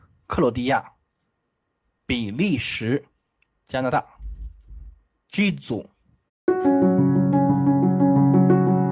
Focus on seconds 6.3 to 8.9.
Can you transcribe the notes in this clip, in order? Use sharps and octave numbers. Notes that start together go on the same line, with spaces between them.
F#4
C#4
F#3
C#3
F#3
C#4
C#3
C#4
F#3
C#4
C#3
F#3
F#4
F#3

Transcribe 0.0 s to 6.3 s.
克罗地亚、比利时、加拿大。G 组，